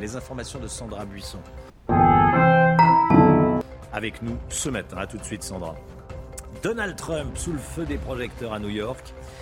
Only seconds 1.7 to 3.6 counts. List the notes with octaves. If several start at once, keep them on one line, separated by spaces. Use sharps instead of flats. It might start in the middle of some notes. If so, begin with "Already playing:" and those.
G1 E2 A#2 G#4 A4 G5
C3 E3 C4 C5 G5 E6
E4 A#5 B6
B1 F2 D3 D#3 A5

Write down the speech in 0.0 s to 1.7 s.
Les informations de Sandra Buisson